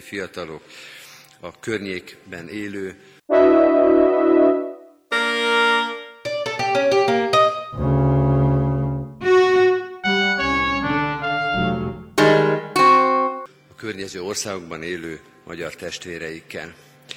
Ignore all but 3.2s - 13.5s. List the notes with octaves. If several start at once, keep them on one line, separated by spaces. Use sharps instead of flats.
D4 E4 F#4 B4 D#5 E5
A#3 D4 A#4
D5
A4
G4
C#4
G4
A#3
D#5
D2 C#3
F#4
G3 F#5
C2 C#4 C#5
D3 D4
F5
F1 F#3
D#3 G3 G#3
C4 F#4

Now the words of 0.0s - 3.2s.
fiatalok, a környékben élő,